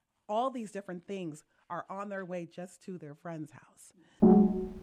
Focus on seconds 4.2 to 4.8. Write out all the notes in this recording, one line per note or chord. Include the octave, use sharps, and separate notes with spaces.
F#3 G#3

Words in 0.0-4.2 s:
All these different things are on their way just to their friend's house.